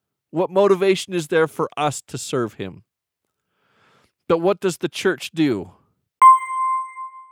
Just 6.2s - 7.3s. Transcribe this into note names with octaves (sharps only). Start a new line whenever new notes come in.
C6